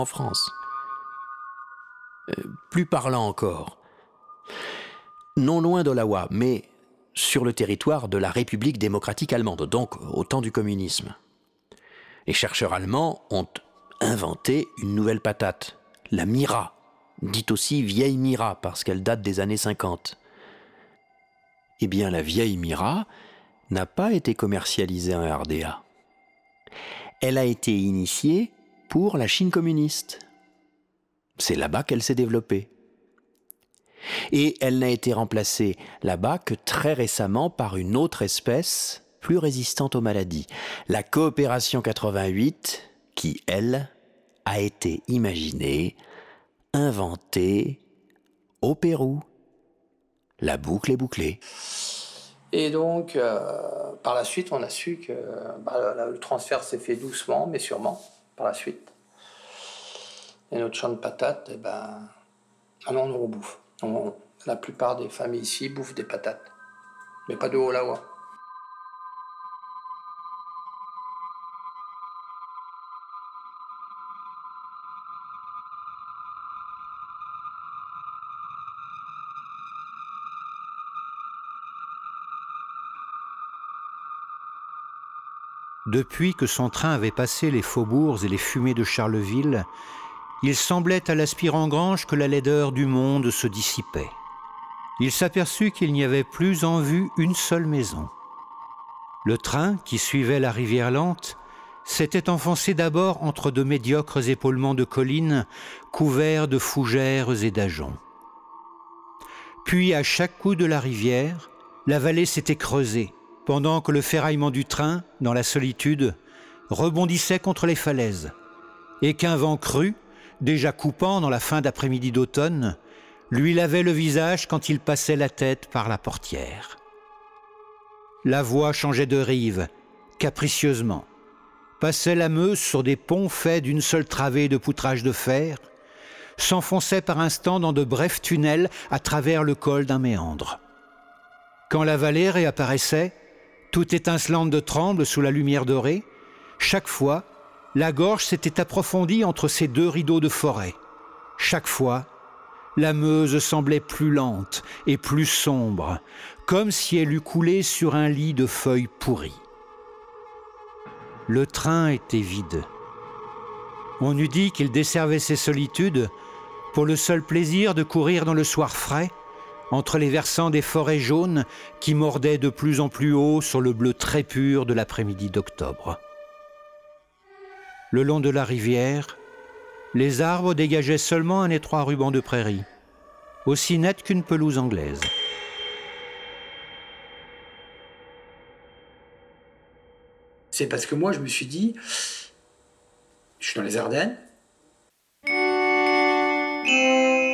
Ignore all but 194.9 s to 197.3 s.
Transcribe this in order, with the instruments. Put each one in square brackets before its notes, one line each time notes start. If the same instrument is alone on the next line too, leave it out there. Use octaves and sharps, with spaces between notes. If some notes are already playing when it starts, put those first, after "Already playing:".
[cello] D4 F#4 [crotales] C#7
[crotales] C#7
[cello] C4 E4 [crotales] D#7 E7 F#7